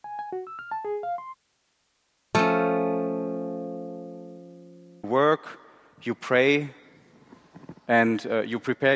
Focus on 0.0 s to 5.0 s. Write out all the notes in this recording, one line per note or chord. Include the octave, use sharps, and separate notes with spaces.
G#5
G#5
F#4
E6
F6
A5
G#4
F5
C6
F3 A3 C#4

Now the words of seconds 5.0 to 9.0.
work, you pray, and uh, you prepare